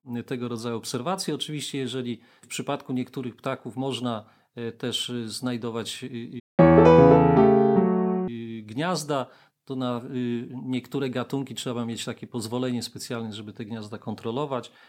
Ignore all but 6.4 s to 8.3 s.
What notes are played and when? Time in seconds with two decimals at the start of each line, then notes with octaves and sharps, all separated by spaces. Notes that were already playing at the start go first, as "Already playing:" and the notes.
6.59 E2 C#5
6.78 A4
6.85 B4
6.98 C#3
7.11 A4
7.36 A3 G4
7.76 F#3 F#4